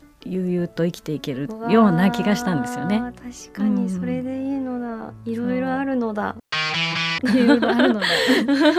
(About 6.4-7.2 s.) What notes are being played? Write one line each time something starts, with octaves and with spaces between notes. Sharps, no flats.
D#3
E3
E3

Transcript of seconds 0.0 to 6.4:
悠々と生きていけるような気がしたんですよね。確かにそれでいいののだいろいろあるのだ。